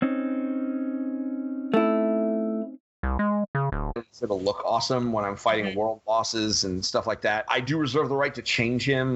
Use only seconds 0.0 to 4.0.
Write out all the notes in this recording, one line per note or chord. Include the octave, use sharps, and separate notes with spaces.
C4 C#4 D#4
A3 E4
C2
G#3
C#3
D1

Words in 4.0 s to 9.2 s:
least, it'll look awesome when I'm fighting Mhm. world bosses and stuff like that. I do reserve the right to change him.